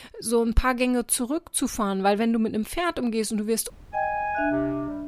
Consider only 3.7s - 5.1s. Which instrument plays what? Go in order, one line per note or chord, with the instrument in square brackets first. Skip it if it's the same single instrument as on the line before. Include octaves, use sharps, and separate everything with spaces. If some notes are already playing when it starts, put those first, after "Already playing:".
[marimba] D#5 G5 [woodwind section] G#5
[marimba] D4 E5 F#6
[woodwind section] C3
G3